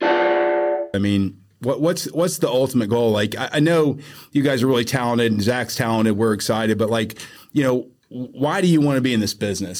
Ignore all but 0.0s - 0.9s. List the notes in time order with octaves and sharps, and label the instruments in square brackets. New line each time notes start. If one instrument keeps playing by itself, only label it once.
[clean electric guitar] F4 G#4 D5 E5 F#5 A5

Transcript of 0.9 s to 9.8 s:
I mean what, what's what's the ultimate goal? Like, I, I, know you guys are really talented, and Zach's talented. We're excited, but like, you know, why do you want to be in this business?